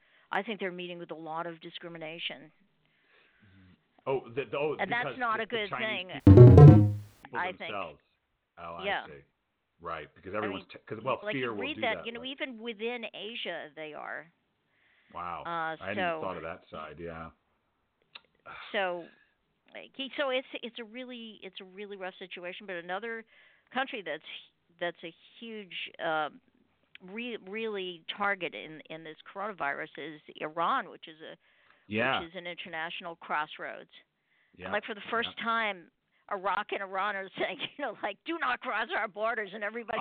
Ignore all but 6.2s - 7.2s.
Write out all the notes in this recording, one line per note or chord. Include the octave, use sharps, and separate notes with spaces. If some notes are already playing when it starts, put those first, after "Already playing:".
G2
B2
F#2
D3
G#2